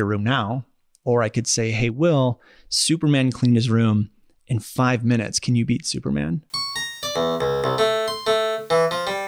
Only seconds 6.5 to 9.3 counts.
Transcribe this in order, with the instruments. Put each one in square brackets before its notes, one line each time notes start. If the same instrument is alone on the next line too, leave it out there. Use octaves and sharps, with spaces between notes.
[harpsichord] C#6
A#5
D5
E2
C#2
C2
A3
C6
A3
E3
F3
G3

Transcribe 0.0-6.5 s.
your room now. Or I could say, Hey, Will, Superman cleaned his room in five minutes. Can you beat Superman?